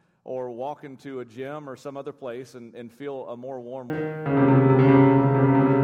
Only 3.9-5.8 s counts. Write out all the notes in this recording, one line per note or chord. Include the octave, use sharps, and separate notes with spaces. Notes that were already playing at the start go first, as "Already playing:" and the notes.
Already playing: D#3
C#3
C3
C3
C3
C#3
C3
C3
C#3
C3
C#3
C3
C#3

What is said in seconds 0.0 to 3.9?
or walk into a gym or some other place and, and feel a more warm